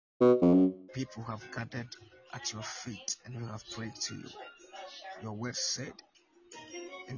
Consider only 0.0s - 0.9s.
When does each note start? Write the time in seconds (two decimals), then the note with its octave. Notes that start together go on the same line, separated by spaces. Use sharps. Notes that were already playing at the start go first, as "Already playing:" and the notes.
0.21 B2
0.42 F2
0.54 F#2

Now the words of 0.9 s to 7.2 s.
people have gathered at your feet and you have prayed to you. Your word said in